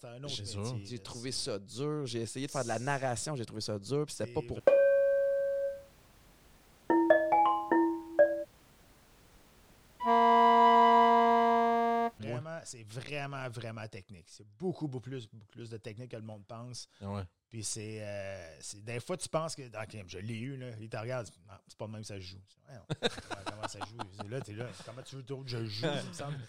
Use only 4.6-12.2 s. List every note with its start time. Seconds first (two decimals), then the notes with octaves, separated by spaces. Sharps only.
4.67 C#5
6.90 E4
7.10 D#5
7.32 G#5
7.46 C6
7.72 E4
8.19 D5
10.06 A#3 B5